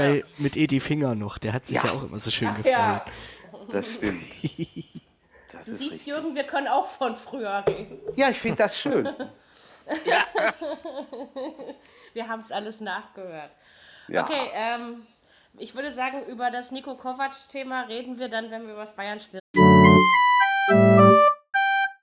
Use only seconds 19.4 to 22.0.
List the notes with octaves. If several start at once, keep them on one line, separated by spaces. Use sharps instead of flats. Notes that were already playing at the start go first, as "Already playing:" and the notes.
F#2 D3 F#3 A3 B5
C6
B5
G5
A2 G3 E5
D5
G5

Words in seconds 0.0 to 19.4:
bei mit Edi Finger noch. Der hat sich ja, Ja. auch immer so schön gefreut. Ja. Das stimmt. Das Du ist siehst, richtig. Jürgen, wir können auch von früher reden. Ja, ich finde das schön. Wir haben es alles nachgehört. Ja. Okay, ähm, ich würde sagen, über das Nico Kovac-Thema reden wir dann, wenn wir über das Bayern-Spiel